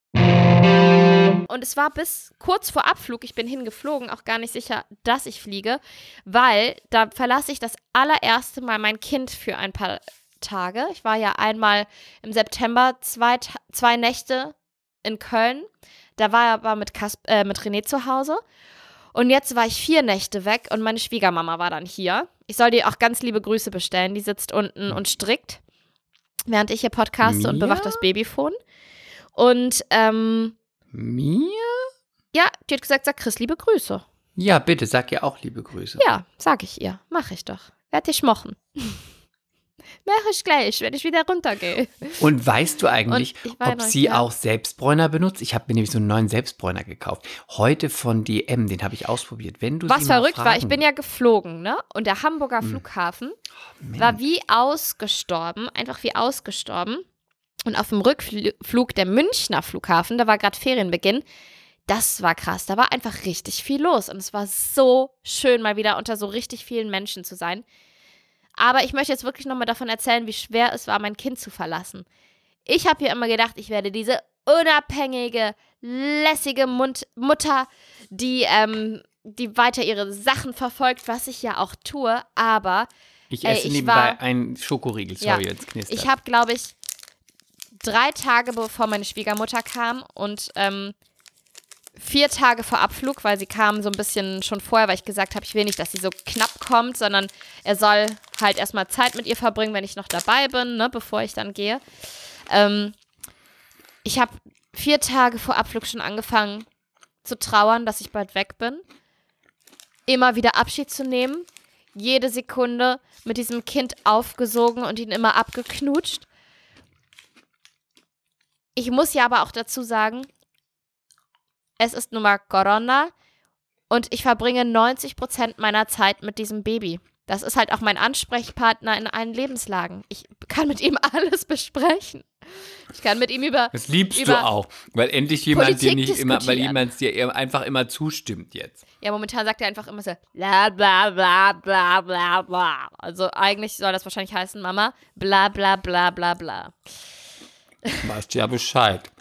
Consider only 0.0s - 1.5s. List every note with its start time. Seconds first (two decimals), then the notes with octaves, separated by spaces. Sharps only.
0.16 G#2 B2 F3
0.63 G3